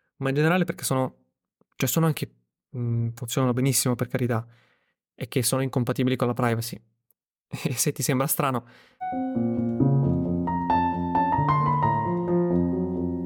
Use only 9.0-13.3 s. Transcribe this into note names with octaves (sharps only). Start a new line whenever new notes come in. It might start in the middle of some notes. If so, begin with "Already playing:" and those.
Already playing: F#5
C4
A#2
A#2
C#3
F2
F2
F2 A#5
F2 A5
F2
C#4 A5
A#5
D3
C6
A#3
B5
A2 A#5
F3
F3
F2
F#3
F2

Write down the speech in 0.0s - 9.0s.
ma in generale perché sono, cioè sono anche mh, mhmm, funzionano benissimo per carità, e che sono incompatibili con la privacy. E se ti sembra strano,